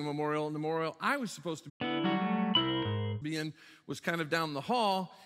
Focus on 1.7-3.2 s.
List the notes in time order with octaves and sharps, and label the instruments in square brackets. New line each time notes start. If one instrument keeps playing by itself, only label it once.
[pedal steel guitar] D3 E4 [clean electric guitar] B3
[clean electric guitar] F#3 G3 F#4
[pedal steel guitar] A3
[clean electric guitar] C2 E4 [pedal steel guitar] A#4 C5 B5
[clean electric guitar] G#2